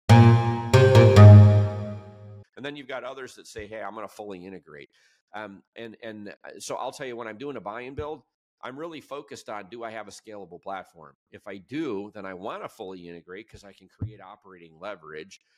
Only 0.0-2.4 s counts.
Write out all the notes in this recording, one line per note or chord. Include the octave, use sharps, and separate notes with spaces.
A#2
C3
A#2
G#2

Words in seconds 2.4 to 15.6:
And then you've got others that say, hey, I'm going to fully integrate. Um, and and uh, so I'll tell you when I'm doing a buy and build, I'm really focused on do I have a scalable platform? If I do, then I want to fully integrate because I can create operating leverage.